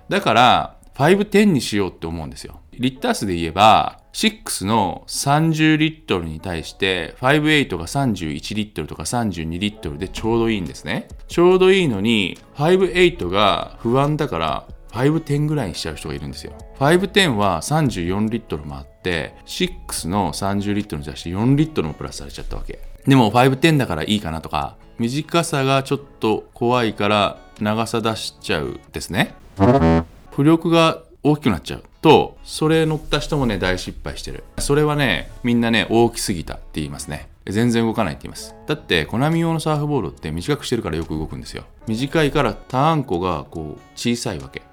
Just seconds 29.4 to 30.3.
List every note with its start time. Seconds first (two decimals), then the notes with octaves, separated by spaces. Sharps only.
29.59 G2
29.66 B2
29.72 C#3
29.79 E2